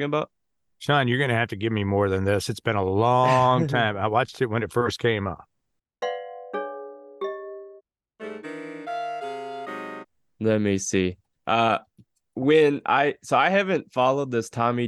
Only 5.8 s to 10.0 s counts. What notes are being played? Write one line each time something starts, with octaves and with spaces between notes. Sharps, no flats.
B4 D5 F5 F#5 C6
D4 G#4 C#5
G4 D#5
G#2 G3 A3
D#3 E3 D4 D#4
D#3 E5 F5
C3 G#4 F5
C3 F#3 G#3 D#4 D#5